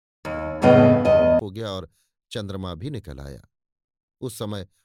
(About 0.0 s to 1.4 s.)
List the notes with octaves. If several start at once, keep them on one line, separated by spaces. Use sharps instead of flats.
D#2
F2 A2 C#3 B3 D#5
E2 D#5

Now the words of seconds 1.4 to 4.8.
हो गया और चंद्रमा भी निकल आया। उस समय